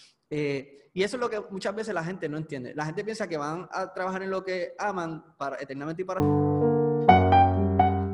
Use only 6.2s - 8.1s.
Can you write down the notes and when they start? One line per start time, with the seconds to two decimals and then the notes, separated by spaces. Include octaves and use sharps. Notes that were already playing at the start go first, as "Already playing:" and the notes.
Already playing: G2 D3
6.61 A#3
7.08 F#2 F#5
7.32 G5
7.56 G3
7.79 F#5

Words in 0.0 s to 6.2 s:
Eh, y eso es lo que muchas veces la gente no entiende. La gente piensa que van a trabajar en lo que aman para, eternamente y para